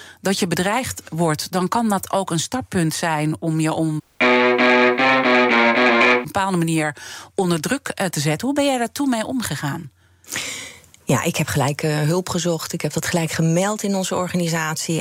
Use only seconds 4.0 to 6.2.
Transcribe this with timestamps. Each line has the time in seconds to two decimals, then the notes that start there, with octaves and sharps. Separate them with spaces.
4.22 B2
4.60 B2
4.99 C3
5.25 B2
5.51 A#2
5.76 B2
5.88 A#2
6.01 B2